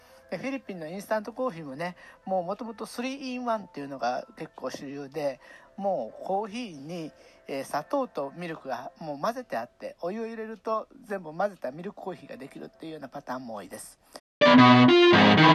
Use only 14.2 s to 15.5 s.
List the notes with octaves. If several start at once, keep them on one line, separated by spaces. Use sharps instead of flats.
B3 D5
B2
F4
F2 G#2
D#3 E3